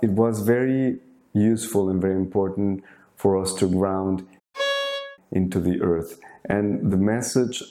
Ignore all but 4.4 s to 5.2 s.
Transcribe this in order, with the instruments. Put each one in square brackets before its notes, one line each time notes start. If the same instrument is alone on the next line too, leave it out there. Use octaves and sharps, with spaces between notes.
[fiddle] C#5